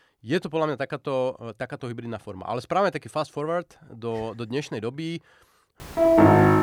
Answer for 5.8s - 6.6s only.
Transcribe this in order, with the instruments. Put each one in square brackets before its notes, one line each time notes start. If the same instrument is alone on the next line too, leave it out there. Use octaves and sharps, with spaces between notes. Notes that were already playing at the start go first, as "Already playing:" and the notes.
[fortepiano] E4
G#1